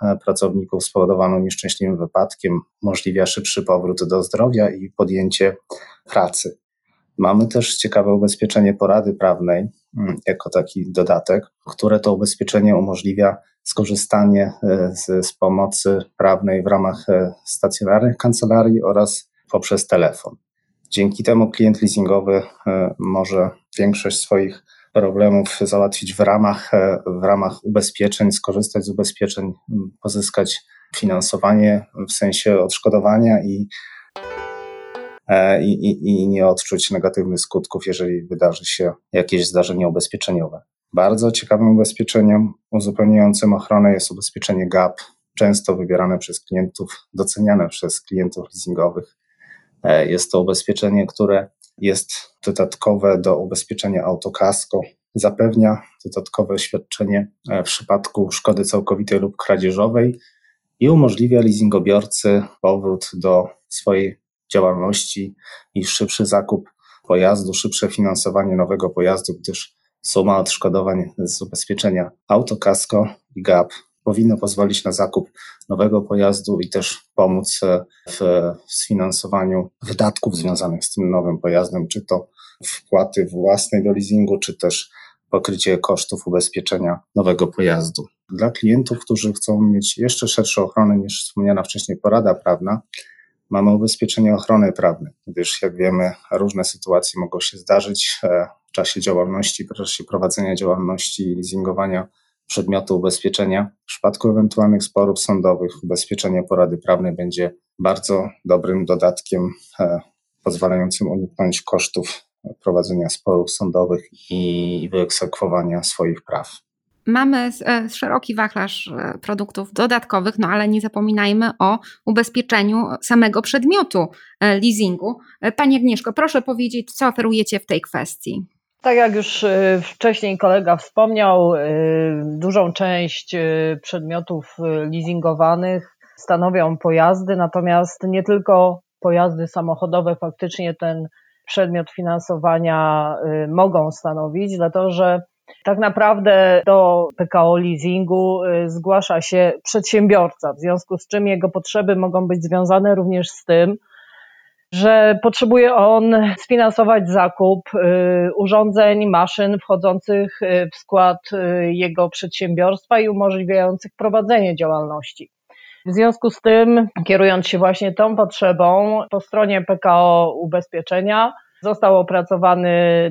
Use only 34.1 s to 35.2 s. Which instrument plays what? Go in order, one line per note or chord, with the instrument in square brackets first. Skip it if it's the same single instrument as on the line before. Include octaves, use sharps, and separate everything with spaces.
[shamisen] G3
[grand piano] B4
A4
G4 B4
[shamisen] B3